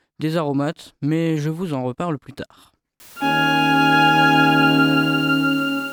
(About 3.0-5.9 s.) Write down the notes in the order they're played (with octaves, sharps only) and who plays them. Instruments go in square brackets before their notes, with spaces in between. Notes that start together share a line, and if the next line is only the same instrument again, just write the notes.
[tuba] D#2 [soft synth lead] C#4 [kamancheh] G#5 [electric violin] F6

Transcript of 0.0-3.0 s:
des aromates, mais je vous en reparle plus tard.